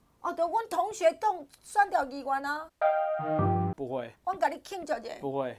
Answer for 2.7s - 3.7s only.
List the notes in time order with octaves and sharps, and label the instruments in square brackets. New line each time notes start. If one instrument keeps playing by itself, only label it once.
[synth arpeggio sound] D#5 F5 G5
[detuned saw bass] D#3
[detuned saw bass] G2 [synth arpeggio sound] F3 G4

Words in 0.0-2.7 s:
哦，对，阮同学当选掉机关啊。